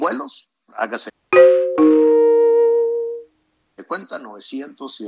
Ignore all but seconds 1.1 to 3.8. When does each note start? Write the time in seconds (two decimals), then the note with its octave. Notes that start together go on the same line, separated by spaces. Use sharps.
1.33 F#4 C5
1.78 D#4 A#4